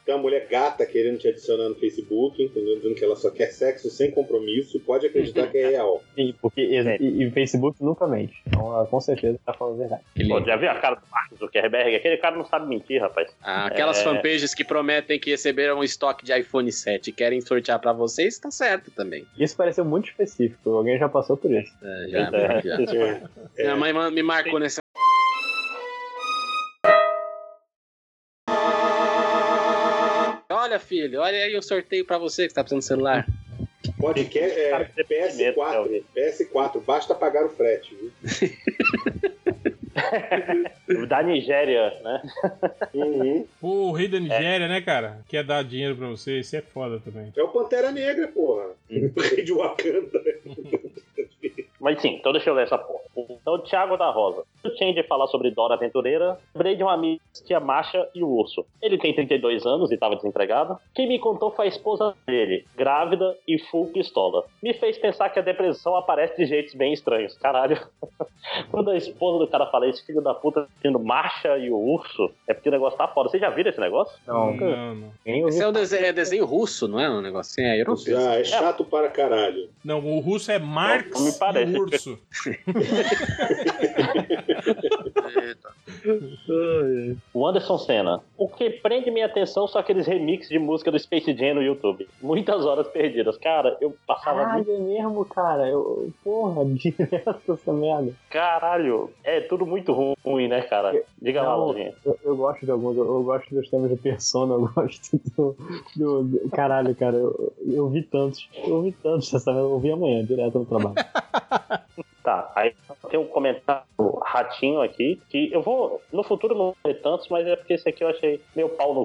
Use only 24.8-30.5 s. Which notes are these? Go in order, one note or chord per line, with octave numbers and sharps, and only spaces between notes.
C6
E6
B4
D#6
D#5 E5
A3 A#3 E4 G#4 D#5 A5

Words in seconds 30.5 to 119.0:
Olha, filho, olha aí o sorteio pra você que tá precisando de celular. Podcast é Cara, que medo, PS4. Elvis. PS4, basta pagar o frete, viu? Da Nigéria, né? Uhum. O rei da Nigéria, né, cara? Quer dar dinheiro pra você, isso é foda também. É o Pantera Negra, porra. O rei de Wakanda. Mas sim, então deixa eu ler essa porra. Então, Thiago da Rosa. Eu tinha de falar sobre Dora Aventureira. Lembrei de um amigo que tinha Marcha e o Urso. Ele tem 32 anos e estava desempregado. Quem me contou foi a esposa dele, grávida e full pistola. Me fez pensar que a depressão aparece de jeitos bem estranhos. Caralho. Quando a esposa do cara fala, esse filho da puta tendo Marcha e o Urso, é porque o negócio tá foda. Vocês já viram esse negócio? Não, Não, não. Esse é um desenho, é desenho russo, não é um negocinho? É europeu. Já, é chato para caralho. Não, o russo é Marx Não, me parece. e o urso. Eita. O Anderson Senna. O que prende minha atenção são aqueles remixes de música do Space Jam no YouTube. Muitas horas perdidas. Cara, eu passava muito. Caralho, é mesmo, cara. Eu, porra, direto essa merda. Caralho, é tudo muito ru- ruim, né, cara? Diga lá, Não, Lojinha. Eu, eu gosto de alguns, eu, eu gosto dos temas de Persona, eu gosto do. do- do- caralho, cara, eu, eu vi tantos. Eu vi tantos essa merda, eu vi amanhã, direto no trabalho. Tá, aí tem um comentário ratinho aqui, que eu vou. No futuro não ler tantos, mas é porque esse aqui eu achei meio pau no